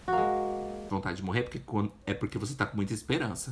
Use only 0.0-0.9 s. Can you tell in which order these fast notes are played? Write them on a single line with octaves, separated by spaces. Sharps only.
F#4 A#3 G#3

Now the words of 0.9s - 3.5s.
vontade de morrer, é porque, é porque você tá com muita esperança,